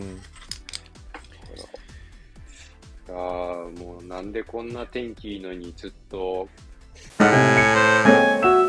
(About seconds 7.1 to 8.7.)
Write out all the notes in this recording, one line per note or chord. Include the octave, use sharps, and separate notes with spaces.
A2 G#3 D#4 F4 D#5 F#5 B6
C3 G#5
C#7
C5
G#3 A#3 C4 A4 C#5 G#5
F#4 E5 E7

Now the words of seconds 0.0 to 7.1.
いやーもうなんでこんな天気いいのにずっと